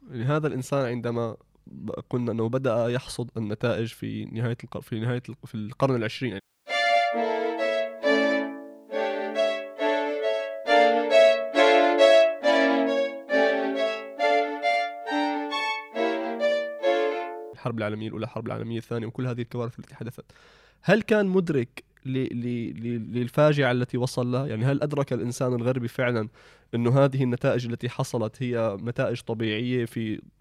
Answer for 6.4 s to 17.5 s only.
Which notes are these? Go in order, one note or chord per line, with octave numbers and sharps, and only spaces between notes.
D5 F5
A#3 E4 A4
C#5 E5
A3 C#4 E4 A4 D5
A3 D4 G4 C#5
C#5 E5
D4 A4 C#5 E5
C#5 E5
A#3 D4 A4 D5 F5
C#5 E5
D4 F4 A4 C#5 E5
C#5 E5
A#3 C#4 E4 D5
C#5
A3 C#4 G4 D5
C#5 E5
D4 A4 D5 F5
D5 F5
D4 A4 G5 A#5
A5 C#6
A#3 E4 G4 C#5 E5
D5
D4 F4 A4 C#5